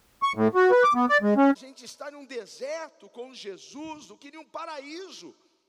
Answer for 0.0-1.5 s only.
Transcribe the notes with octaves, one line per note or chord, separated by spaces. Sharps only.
C#6
A2
F#4
B4
D6
B3
D5
G#3
C#4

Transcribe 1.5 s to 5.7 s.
gente estar em um deserto com Jesus do que em um paraíso.